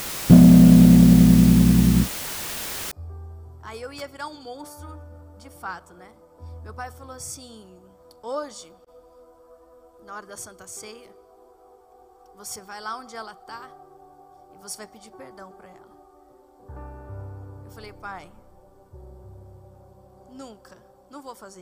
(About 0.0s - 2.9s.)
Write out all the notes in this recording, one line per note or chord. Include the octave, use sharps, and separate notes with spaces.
B1 F3 G#3 B3